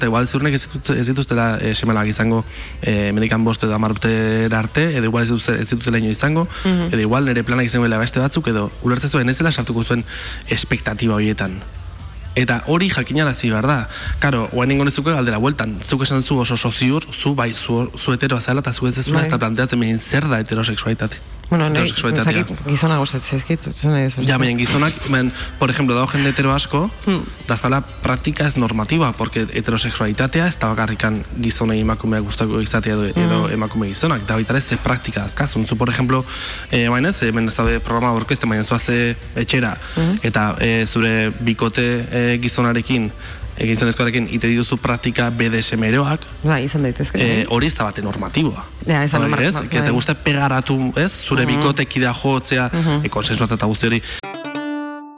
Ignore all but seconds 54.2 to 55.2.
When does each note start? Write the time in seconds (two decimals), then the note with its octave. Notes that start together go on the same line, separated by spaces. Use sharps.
54.23 G3
54.34 E4
54.44 D4
54.55 D4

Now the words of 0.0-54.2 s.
eta igual ziurnek ez, ditut, ez dituztela e, semelak izango e, medikan bost edo hamar urtera arte, edo igual ez, dituzte, ez dituztela ino izango, edo igual nire planak izango beste batzuk, edo ulertzen zuen ez dela sartuko zuen espektatiba horietan. Eta hori jakinarazi behar da. Karo, guain ingo nezuke galdera bueltan, zuk esan zu oso soziur, zu bai, zu, zu heteroa zela, eta zu ez dezula Bai. ez da planteatzen behin zer da heterosexualitate. Bueno, nahi, Heterosexualitatea. ezakit, gizona gustatzen zaizkit, duzu. Ja, baina gizonak, men, por ejemplo, dago jende hetero asko, Hmm. da zala praktika ez normativa, porque heterosexualitatea ez da bakarrikan gizonei emakumeak gustako izatea edo, edo Hmm. emakume gizonak, da baita ere ze praktika azkazun. Zu, por ejemplo, eh, baina ez, hemen ez daude programa orkeste, baina zuaze etxera, Hmm. eta eh, zure bikote eh, gizonarekin, eh, gizonezkoarekin, ite dituzu praktika BDSM-eroak, Bai, izan daitezke. eh, hori ez da bate normatiboa. Ja, ez da ez? bai. Que te guste pegaratu, ez? Zure bikotekidea jotzea, e, konsensuat eta guzti hori,